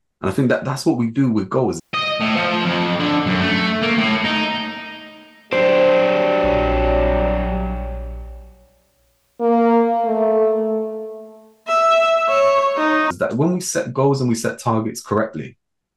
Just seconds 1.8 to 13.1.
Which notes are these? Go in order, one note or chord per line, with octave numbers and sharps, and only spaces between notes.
D#5
A2
F3
F2
D3
F#2
A3
A#3
A2
D#4
F#3 G3 D4 C5
A#1 C#5
A#3
A3
E5
C#5
D#4